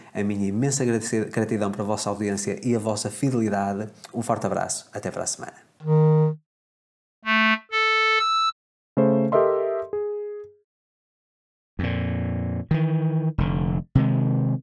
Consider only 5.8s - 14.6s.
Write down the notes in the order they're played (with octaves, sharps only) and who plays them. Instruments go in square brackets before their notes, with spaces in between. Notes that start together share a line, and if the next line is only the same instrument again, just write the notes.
[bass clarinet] D#3
[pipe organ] A3
A4
E6
[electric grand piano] C#3 A3 C5
G4 A4 A#4 D#5 E5 C6
G#4
[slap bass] F2 A#2
D#3 E3
F1 D3
C3 D#3 G#3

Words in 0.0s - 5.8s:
A minha imensa gratidão para a vossa audiência e a vossa fidelidade. Um forte abraço. Até para a semana.